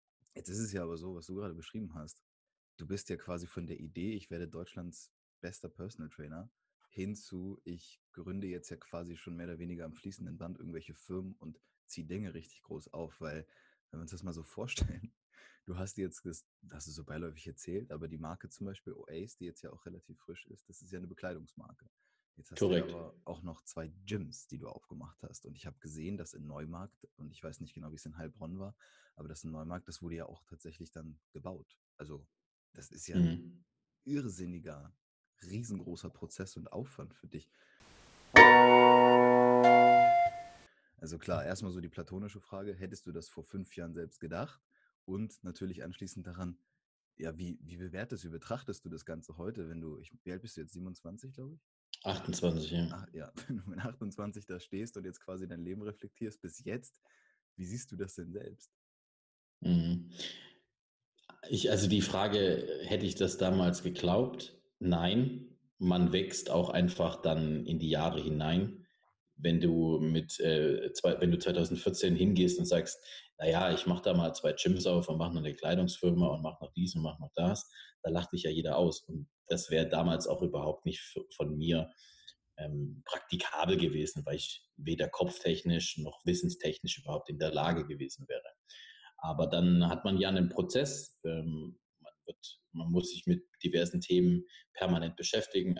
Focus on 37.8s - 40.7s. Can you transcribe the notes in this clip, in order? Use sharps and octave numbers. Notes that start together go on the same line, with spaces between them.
B2 F#4 A#4 A#5 B5 A6 A#6 C#7
F5